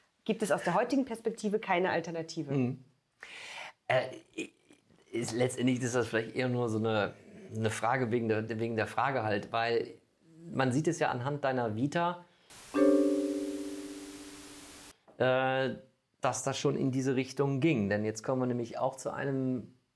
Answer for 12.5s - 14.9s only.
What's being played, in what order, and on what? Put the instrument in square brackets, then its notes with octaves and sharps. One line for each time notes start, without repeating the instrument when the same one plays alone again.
[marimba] C#4 D4 G4 A4 C5 C#5